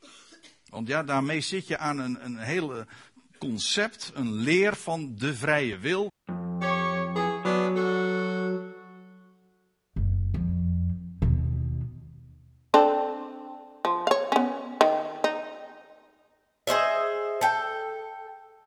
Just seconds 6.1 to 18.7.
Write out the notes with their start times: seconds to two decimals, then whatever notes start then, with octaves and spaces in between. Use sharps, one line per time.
6.29 F2
6.62 G4 C#5
7.16 E3 G#4
7.45 F#3 B3 D4
7.76 F#4 A4 F#5
9.96 F#1
10.34 F2
11.22 D#2 B2
12.74 C4 D4 A4
13.85 F3
14.07 C#5 F5
14.32 B3 C#4
14.81 D#3
15.24 D#4
16.67 G#4 C5 D#5 E5
17.41 A4 G5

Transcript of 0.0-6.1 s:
Want ja, daarmee zit je aan een, een hele concept, een leer van de vrije wil.